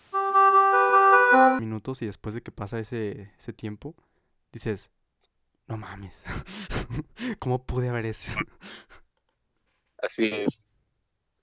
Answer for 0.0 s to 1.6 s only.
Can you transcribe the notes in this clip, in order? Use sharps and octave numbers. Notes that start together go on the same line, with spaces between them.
G4
G4
G4
B4
G4
B4
C4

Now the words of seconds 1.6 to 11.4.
minutos y después de que pasa ese, ese tiempo, dices, no mames, ¿cómo pude haber eso? Así es.